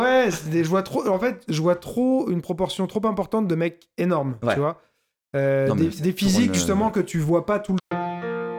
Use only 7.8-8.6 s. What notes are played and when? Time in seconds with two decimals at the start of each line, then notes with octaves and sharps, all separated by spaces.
7.91 F3
8.22 A#3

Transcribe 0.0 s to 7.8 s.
Ouais, des- je vois trop. En fait, je vois trop une proportion trop importante de mecs énormes, Ouais. tu vois. Euh, Non, des, ça des physiques tourne, justement euh, que tu vois pas tout le